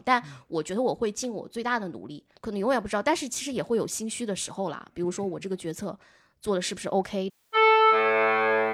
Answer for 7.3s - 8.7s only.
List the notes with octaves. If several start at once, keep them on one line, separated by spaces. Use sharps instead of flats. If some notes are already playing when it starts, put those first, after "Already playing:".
A4
A2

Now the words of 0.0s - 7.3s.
但我觉得我会尽我最大的努力，可能永远不知道，但是其实也会有心虚的时候啦。比如说我这个决策。做的是不是 OK？